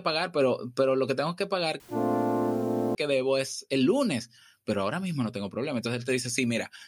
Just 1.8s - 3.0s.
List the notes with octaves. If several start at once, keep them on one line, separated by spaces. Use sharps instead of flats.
A#2 A3 C4 D4 F4
D4 F4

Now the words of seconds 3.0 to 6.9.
que debo es el lunes, pero ahora mismo no tengo problema. Entonces él te dice, sí, mira,